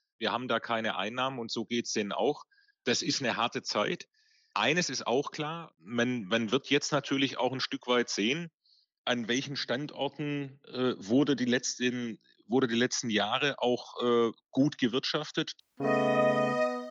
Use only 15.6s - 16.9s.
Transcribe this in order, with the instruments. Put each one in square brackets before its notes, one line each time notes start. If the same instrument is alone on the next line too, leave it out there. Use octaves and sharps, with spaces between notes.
[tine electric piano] C#3 A3 [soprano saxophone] B3 [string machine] D#5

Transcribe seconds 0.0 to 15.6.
wir haben da keine Einnahmen und so geht's denen auch. Das ist eine harte Zeit. Eines ist auch klar, man, man wird jetzt natürlich auch ein Stück weit sehen, an welchen Standorten äh, wurde die letzten wurde die letzten Jahre auch äh, gut gewirtschaftet.